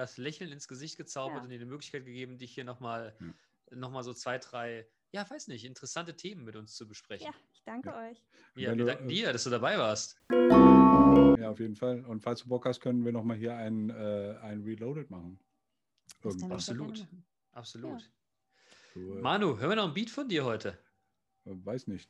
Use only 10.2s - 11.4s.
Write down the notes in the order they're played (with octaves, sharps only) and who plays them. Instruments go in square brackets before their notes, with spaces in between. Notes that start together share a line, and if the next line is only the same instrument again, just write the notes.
[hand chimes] B3 F4 B4
[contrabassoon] C2 [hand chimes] E5 A5 C#6
[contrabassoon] C#2
[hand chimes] A#4 B4